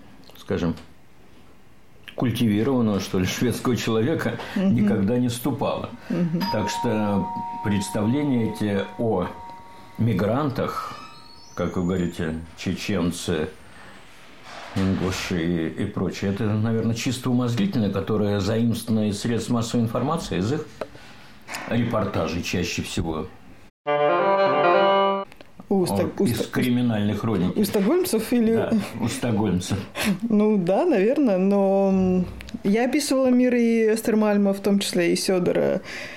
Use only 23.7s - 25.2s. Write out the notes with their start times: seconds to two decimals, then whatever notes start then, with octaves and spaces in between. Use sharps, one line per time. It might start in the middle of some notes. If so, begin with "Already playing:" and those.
23.87 D3
23.98 D3
24.09 F3
24.20 G3
24.37 G3
24.47 C3
24.53 D3
24.63 F3
24.74 G3